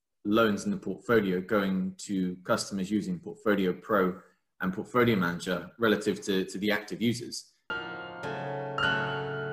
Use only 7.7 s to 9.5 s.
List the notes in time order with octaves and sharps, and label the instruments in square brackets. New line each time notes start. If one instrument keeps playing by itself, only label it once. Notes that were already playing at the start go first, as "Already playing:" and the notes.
Already playing: [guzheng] F3 A#3 D#4 F#4 [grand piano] F6
[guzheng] C#3 F#3 A3
[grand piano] F6
[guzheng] C#3 F#3 A3 [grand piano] F#6